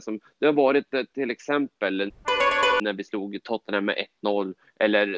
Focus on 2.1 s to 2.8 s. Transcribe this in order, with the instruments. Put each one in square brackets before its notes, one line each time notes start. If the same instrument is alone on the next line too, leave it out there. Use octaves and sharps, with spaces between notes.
[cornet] D4 [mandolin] B4
[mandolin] C#5
C#5
B4